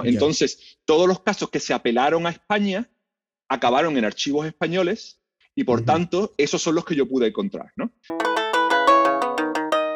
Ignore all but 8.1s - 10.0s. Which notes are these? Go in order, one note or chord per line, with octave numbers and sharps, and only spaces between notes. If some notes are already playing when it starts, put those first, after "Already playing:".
Already playing: E3
A3 B4
A3 A4
E3 B4
C#3 B4
E3 C#5
C#3
B3
D#3
D#3
D#3 D#5